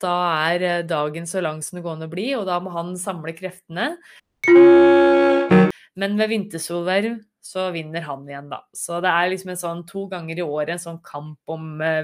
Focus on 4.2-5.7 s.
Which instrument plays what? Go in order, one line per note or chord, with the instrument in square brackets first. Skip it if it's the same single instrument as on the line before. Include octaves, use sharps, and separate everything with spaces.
[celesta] F4 C#7
[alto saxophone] C#4
[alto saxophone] D#3 [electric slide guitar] F#3